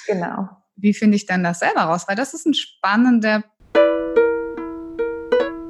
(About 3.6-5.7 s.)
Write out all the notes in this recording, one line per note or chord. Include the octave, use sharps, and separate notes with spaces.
E4 B4 D5
A#4
E4
A#4
B4
E4 C#5